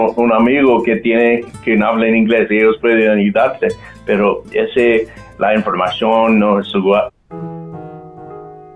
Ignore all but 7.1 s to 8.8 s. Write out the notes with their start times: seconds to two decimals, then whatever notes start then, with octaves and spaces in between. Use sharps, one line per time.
7.31 E3 G#4
7.64 G#4
7.73 D#3 F#4
8.17 D#3 F#4
8.30 G#4
8.44 F#4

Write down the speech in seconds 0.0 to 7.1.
un, amigo que tiene que habla en inglés y ellos pueden ayudarte pero ese la información no es